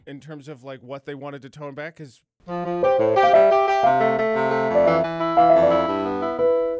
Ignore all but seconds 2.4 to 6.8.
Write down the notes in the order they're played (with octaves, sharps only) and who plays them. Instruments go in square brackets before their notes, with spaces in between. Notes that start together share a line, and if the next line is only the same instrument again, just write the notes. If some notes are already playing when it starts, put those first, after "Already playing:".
[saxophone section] F3
F3
[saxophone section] G4 [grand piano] C5
[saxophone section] A2
G4
[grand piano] F5
[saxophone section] G3 [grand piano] E5
[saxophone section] G4
G4
[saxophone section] C3 [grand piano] F5
[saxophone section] A3
A3
C3
A3
F2
[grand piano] D5
[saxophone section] E3 [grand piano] E5
[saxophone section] E3
E4
[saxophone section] E3 [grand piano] F5
[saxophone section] F2 [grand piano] E5
[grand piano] D5
[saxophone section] E4
G2
B3
E4
[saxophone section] E4 [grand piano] B4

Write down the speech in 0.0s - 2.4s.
in terms of like what they wanted to tone back, because